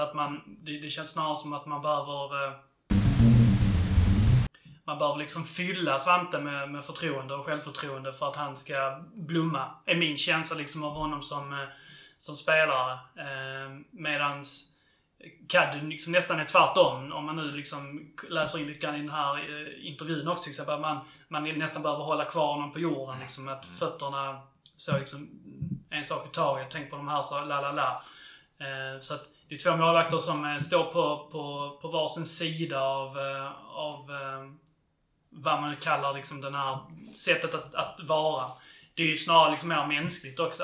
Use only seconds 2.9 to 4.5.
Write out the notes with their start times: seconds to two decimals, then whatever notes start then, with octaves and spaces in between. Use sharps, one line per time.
2.91 G2
3.05 C#3
3.19 A#2
3.33 G#2
3.47 G2
3.61 G2
3.74 F2
3.86 G2
3.96 F2
4.06 G2
4.16 G#2
4.27 C3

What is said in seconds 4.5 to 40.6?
man behöver liksom fylla Svante med, med förtroende och självförtroende för att han ska blomma. Är min känsla liksom av honom som, eh, som spelare. Eh, medans Caddy liksom nästan är tvärtom. Om man nu liksom läser in lite grann i den här eh, intervjun också till exempel. Man, man nästan behöver hålla kvar honom på jorden. Liksom, att fötterna så liksom en sak i taget. Tänk på de här så la la la. Eh, så att det är två målvakter som eh, står på, på, på varsin sida av, eh, av vad man kallar liksom den här sättet att, att vara. Det är ju snarare liksom mer mänskligt också.